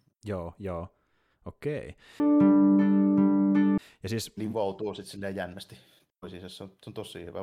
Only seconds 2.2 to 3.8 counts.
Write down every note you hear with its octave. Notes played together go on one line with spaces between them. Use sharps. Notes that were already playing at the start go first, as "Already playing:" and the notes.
Already playing: D4 A4
G3
D4 A4
G3
D4 A4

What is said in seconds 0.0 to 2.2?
Joo, joo. Okei.